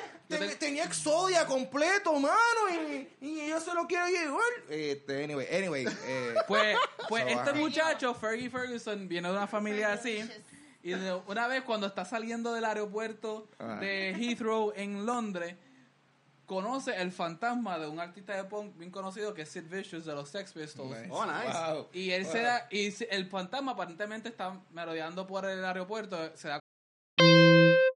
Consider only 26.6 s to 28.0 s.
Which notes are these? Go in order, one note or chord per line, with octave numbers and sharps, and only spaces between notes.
E3 C5